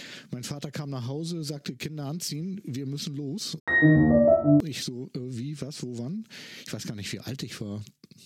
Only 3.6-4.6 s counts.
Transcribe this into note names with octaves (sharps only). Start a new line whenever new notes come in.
A#6
D#3
D#2
D5
E5
D3